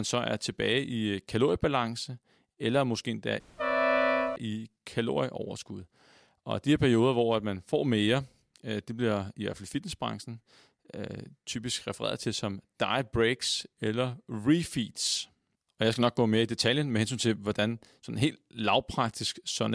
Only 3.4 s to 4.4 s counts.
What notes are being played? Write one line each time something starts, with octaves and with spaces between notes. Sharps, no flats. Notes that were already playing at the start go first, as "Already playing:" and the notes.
C4 B4 C#5 D5 E5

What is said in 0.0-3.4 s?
så er tilbage i kaloriebalance, eller måske endda